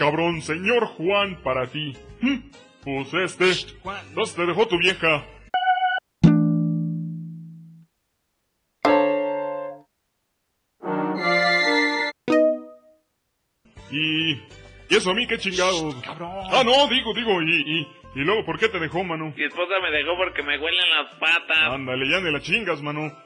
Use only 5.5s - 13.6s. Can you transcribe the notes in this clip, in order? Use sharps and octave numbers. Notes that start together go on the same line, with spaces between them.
F#5
E3 A3 B3 D4
D3 C5 C#5 F5 A5 A#5
D#3 F#3 D4
F3 D5 F5 A6 B6 C7
D4 A#4
B3 D#4 D#5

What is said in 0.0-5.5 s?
cabrón. Señor Juan, para ti. ¿Mm? Pues este. Juan. Entonces te dejó tu vieja.